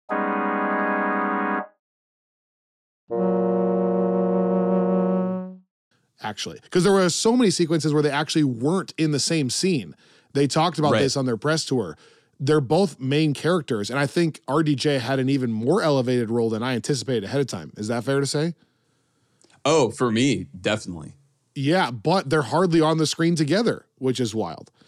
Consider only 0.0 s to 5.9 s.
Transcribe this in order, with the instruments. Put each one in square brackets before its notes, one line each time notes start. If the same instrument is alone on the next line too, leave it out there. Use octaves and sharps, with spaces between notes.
[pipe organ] G3 G#3 B3 C#4 D#4 G#4
[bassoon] A#2 [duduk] F#3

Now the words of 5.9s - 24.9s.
actually, because there were so many sequences where they actually weren't in the same scene. They talked about right. this on their press tour. They're both main characters, and I think RDJ had an even more elevated role than I anticipated ahead of time. Is that fair to say? Oh, for me, definitely. Yeah, but they're hardly on the screen together, which is wild.